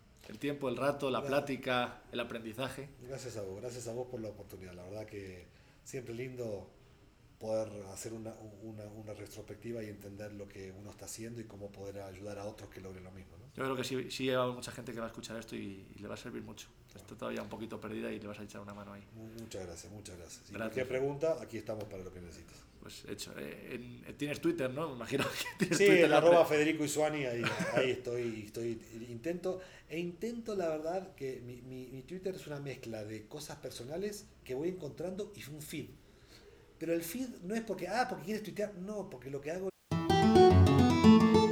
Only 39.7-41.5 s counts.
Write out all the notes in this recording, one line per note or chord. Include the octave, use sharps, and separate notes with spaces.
E3
G4
A3
F#4
F#2
C#3
B3
E4
A3
A#3
A4